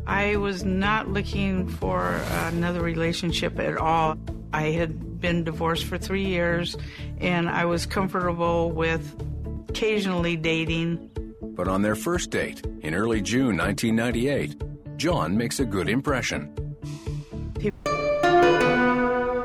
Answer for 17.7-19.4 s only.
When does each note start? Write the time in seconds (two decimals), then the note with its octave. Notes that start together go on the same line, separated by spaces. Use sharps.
17.86 D5
18.23 F4
18.42 B4
18.61 B3